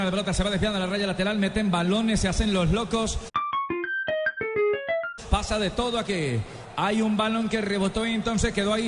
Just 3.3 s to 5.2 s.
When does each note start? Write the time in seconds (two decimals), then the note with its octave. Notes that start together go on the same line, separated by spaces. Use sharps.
3.36 D6
3.53 C#6
3.70 F4
3.84 G6
4.08 D#5
4.26 G6
4.41 A4
4.56 G#4
4.73 C#5
4.89 E5
5.03 F6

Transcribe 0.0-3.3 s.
La pelota se va desviando a la raya lateral. Meten balones. Se hacen los locos.